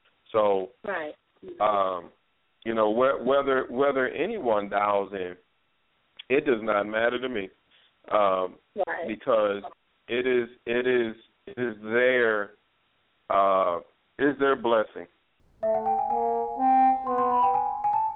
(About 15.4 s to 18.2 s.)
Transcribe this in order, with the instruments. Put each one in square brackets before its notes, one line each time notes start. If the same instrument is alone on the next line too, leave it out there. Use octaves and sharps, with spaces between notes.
[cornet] A3 [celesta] E5
[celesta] F#5
G5
G#5
[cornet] A#3 [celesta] G#5
[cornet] C4
[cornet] B3 [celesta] C6
[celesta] C6
B5
G5
G#5
G#5
A5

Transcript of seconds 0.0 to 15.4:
So, right. um, you know, wh- whether whether anyone dials in, it does not matter to me, um, right. because it is it is it is their uh, is their blessing